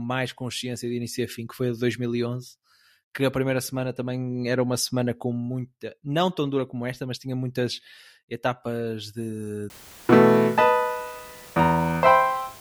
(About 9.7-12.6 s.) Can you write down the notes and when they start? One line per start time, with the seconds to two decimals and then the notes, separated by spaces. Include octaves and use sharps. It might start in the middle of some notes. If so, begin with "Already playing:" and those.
10.09 B2 E3 A3
10.58 B4 D#5 A5
11.56 E2 A#5
12.03 C5 E5 G5 B5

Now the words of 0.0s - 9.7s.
mais consciência de início a fim, que foi a de 2011, que a primeira semana também era uma semana com muita, não tão dura como esta, mas tinha muitas etapas de,